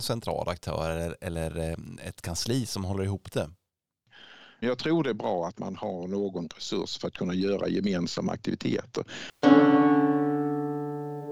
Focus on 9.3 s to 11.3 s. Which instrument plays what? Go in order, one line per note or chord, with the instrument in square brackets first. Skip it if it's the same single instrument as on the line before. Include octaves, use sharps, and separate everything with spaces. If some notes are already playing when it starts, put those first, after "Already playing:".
[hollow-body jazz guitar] D3 C#4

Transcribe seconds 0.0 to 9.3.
central aktör eller, eller eh, ett kansli som håller ihop det? Jag tror det är bra att man har någon resurs för att kunna göra gemensamma aktiviteter.